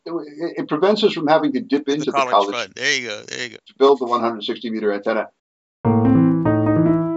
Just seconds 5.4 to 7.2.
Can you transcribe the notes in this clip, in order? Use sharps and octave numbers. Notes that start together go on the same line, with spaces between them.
A2 A#3
C4
E3
A2 D#4
D#4
E3
E4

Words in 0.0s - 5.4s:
it, prevents us from having to dip into the college, the college fund. There you go. There you go. To build the 160 meter antenna,